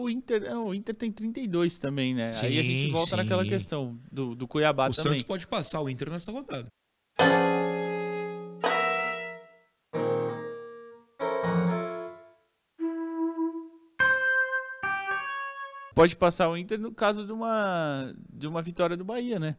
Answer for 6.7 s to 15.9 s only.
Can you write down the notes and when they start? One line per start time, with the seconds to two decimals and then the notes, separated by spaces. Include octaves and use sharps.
7.19 F3 C#4 D4 G#4 B4 C5 F#5
8.64 B3 F#4 A#4 E5
9.93 A#2 D#3 G#3 C4
10.29 A#3
11.20 C#4 E4 A4 A#4 C5
11.43 A1 F2 A#3 C#4 D#5 F#5
11.67 E4 F4 A4 C#5 F5
12.80 E4
14.00 C5
14.83 G4
15.11 C#5